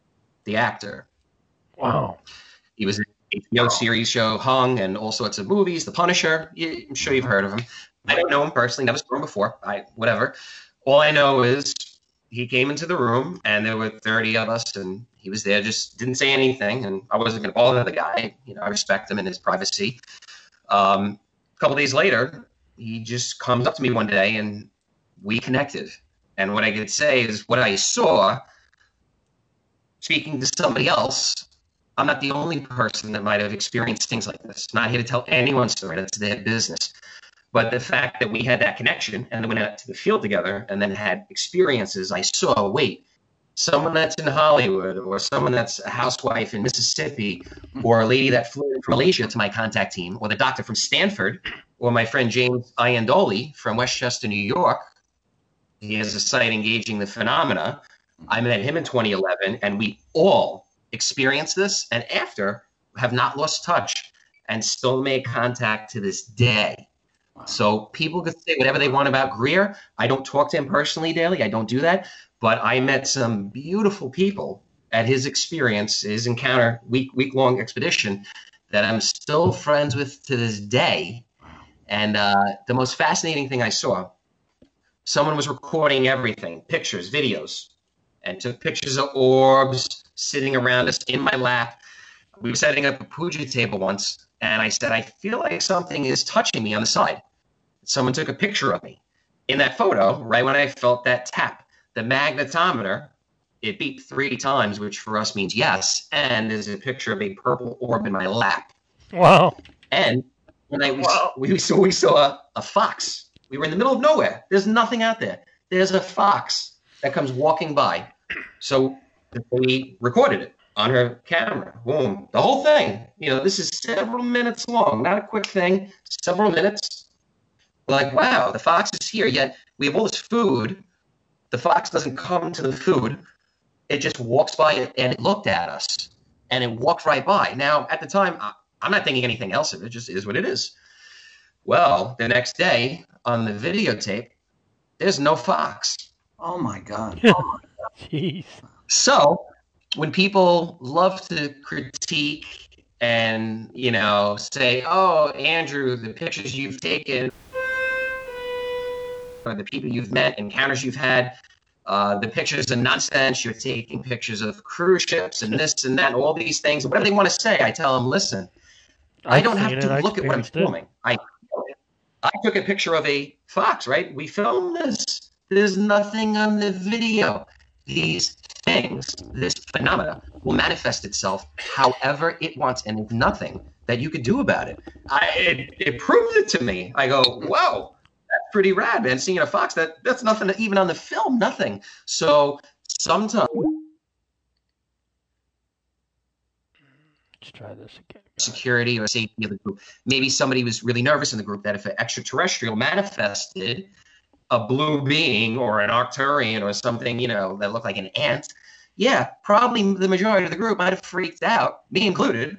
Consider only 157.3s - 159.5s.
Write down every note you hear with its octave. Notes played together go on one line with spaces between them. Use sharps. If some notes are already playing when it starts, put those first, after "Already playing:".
C5
B4